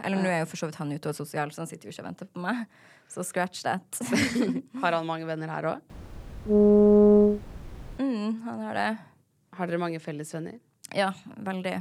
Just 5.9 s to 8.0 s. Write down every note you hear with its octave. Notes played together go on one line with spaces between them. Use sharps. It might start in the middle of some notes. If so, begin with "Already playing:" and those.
G#3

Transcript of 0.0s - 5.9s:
Eller nå er jo for så vidt han ute og sosial, så han sitter jo ikke og venter på meg. Så scratch that. Har han mange venner her òg?